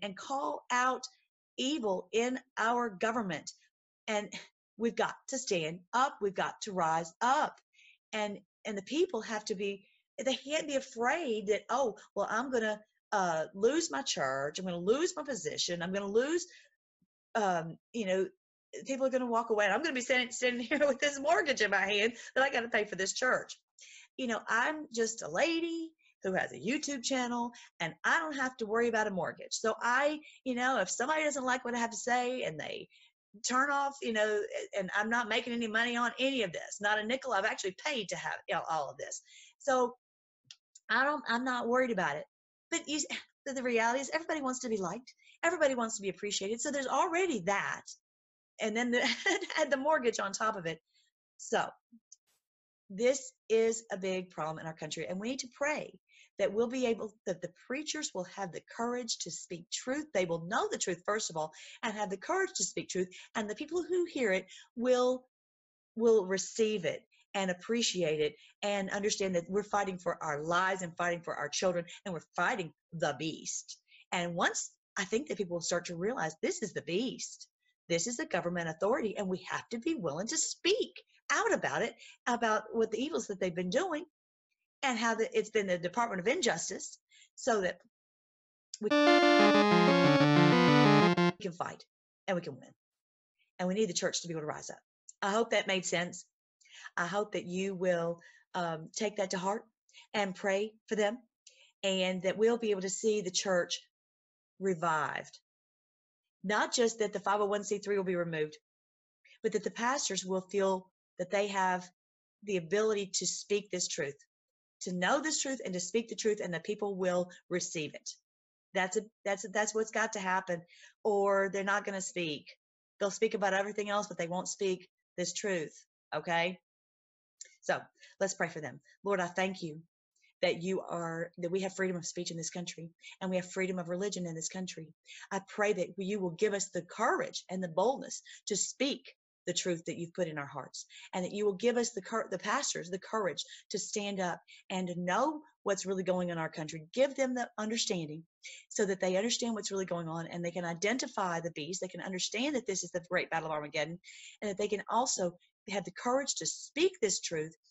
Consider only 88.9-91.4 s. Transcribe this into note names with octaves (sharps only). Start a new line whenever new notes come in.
D4
F4
D4
G#3
G#3
F3
C#4
D3
D3
F3
B3
D3
G#3
F3
F3